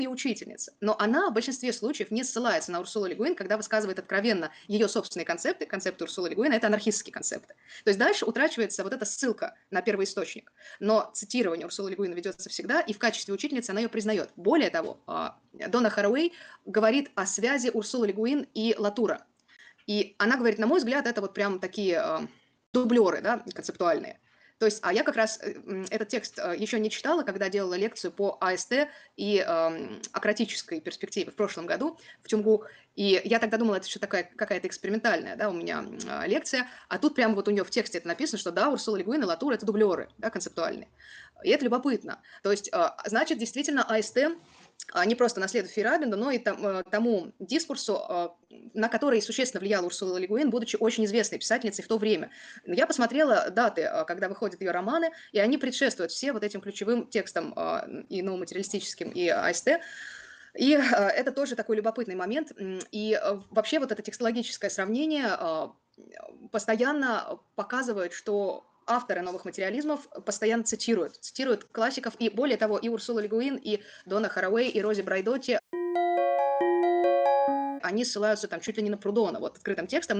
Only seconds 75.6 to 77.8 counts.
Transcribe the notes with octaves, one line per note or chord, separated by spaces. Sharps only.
F4
F5
C#5
G#5
F4
F5
C#5
G#5
C#4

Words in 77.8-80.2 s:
они ссылаются там чуть ли не на Прудона, вот открытым текстом,